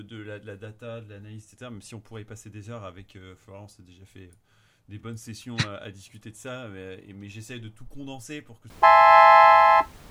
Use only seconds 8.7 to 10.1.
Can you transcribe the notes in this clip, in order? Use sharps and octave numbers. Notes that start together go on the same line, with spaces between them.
E5 G#5 A5 C6